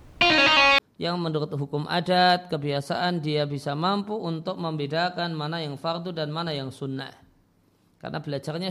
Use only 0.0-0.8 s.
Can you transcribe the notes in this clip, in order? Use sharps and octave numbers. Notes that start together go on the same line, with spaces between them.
F4
D#4
C#4
D#4
C#4